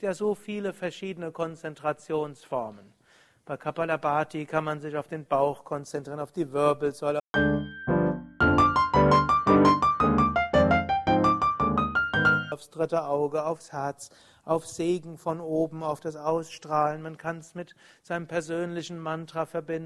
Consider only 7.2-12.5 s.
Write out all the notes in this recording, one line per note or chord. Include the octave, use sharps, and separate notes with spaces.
D2 D3 G#3 D4 G6
G1 G2 F3 B3 D4
G1 F2 D3 F3 F6
D6
C6
D2 D3 G3 B3 D4 B5
C6
D6
G2 D3 G3 B3 D#4 D6
C6
D6
D#2 D3 G#3 D#6
D6
F5
F2 D#3 G#3 C4 D5
F5
G5
G#2 F3 C4 D#4 G5
D6
D6
D#2 D3 G#3 D4 D6
D#6
F6
G#2 D#3 B3 G6
F6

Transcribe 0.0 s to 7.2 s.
ja so viele verschiedene Konzentrationsformen. Bei Kapalabhati kann man sich auf den Bauch konzentrieren, auf die Wirbelsäule,